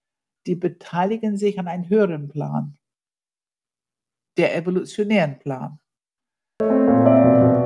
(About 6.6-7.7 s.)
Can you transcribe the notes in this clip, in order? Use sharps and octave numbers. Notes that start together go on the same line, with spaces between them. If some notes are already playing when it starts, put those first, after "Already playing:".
Already playing: A3 C#5 D#5
C4
A#2
C4 D5 E5
B2
B2